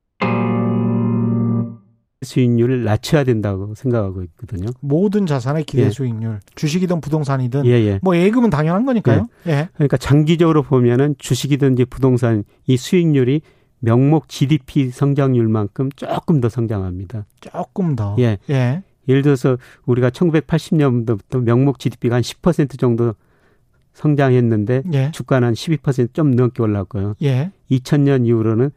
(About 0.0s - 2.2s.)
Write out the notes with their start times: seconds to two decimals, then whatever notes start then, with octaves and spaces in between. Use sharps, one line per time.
0.22 A#2 F#3 G3 G#4 C5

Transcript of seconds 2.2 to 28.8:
수익률을 낮춰야 된다고 생각하고 있거든요. 모든 자산의 기대 예. 수익률. 주식이든 부동산이든 예, 예. 뭐 예금은 당연한 거니까요. 예. 예. 그러니까 장기적으로 보면은 주식이든지 부동산 이 수익률이 명목 GDP 성장률만큼 조금 더 성장합니다. 조금 더. 예. 예. 예를 들어서 우리가 1980년부터 명목 GDP가 한10% 정도 성장했는데 예. 주가는 한 12%좀 넘게 올랐고요. 예. 2000년 이후로는